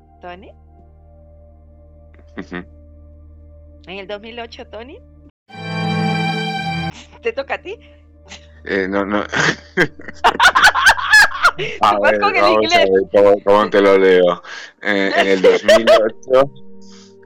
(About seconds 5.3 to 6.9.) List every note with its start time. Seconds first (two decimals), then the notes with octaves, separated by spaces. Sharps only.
5.52 G#2 E3 A3 G5
6.53 F2 C3 E3